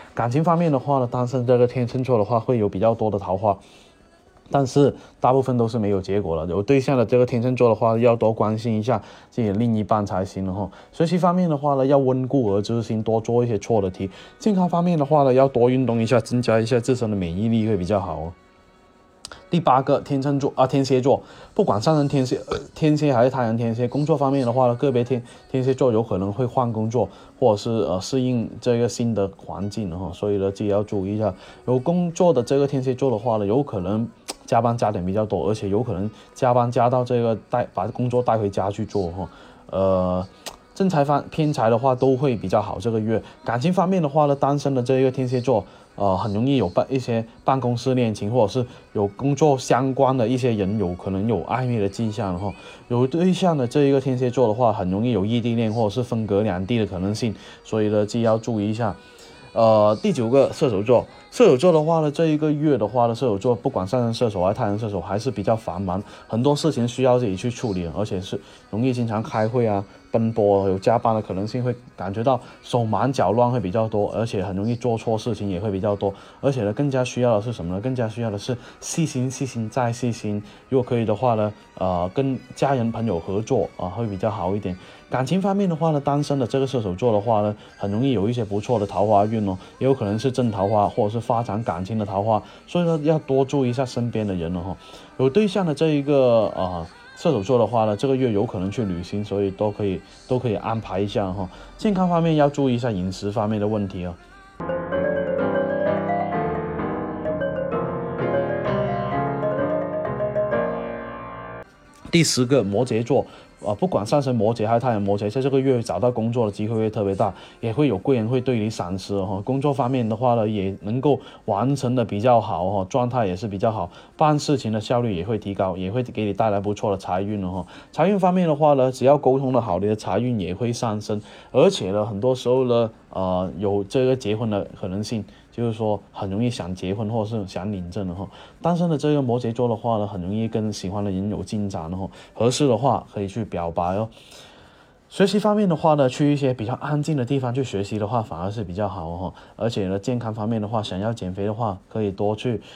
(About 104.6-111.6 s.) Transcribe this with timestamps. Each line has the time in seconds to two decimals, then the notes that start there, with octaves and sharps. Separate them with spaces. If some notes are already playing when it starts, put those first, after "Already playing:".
Already playing: F#1 E2 C#3 F3
104.69 C5
104.92 F2 D3 F#3 A3 C#4 C#5
105.04 D5
105.16 C#5
105.27 C5
105.38 G2 E3 G3 C4 B4
105.55 C#5
105.70 D5
105.80 D5
105.85 G2 E3 G3 D#5
105.97 E5
106.08 F5
106.20 F#5
106.31 E1 D#2 D3 F3 A3 F5
106.55 E5
106.78 A1 G#2 D#3 G3 B3
107.25 F#1 F2 D3 D#5
107.41 C#5
107.56 C5
107.71 F#1 E2 C3 F3 A#3 A#4
108.18 E2 B2 G#3 C#4 F4 B4
108.34 C#5
108.49 D5
108.65 C#2 B2 G3 D#5
108.77 D#5
108.88 F5
109.11 C#2 C#3 F3 A3 F5
109.27 E5
109.43 D#5
109.52 C5
109.57 G2 D3 F3 C#5
109.70 D#5
109.81 E5
109.93 D#5
110.05 C#2 B2 G#3 E5
110.20 D#5
110.36 D#5
110.51 A#1 A#2 F3 A#3 C#4 D5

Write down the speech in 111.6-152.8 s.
第十个摩羯座。啊，不管上升摩羯还是太阳摩羯，在这个月找到工作的机会会特别大，也会有贵人会对你赏识哈。工作方面的话呢，也能够完成的比较好哈，状态也是比较好，办事情的效率也会提高，也会给你带来不错的财运了哈。财运方面的话呢，只要沟通的好，你的财运也会上升，而且呢，很多时候呢，呃，有这个结婚的可能性。就是说很容易想结婚或者是想领证的哈，单身的这个摩羯座的话呢，很容易跟喜欢的人有进展的哈，合适的话可以去表白哦。学习方面的话呢，去一些比较安静的地方去学习的话，反而是比较好哈。而且呢，健康方面的话，想要减肥的话，可以多去